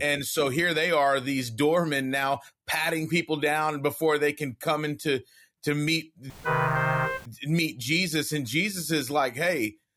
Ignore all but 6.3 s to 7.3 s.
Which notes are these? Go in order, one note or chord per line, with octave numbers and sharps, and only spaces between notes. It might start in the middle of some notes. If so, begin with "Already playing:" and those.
C3 D#3 B4
C5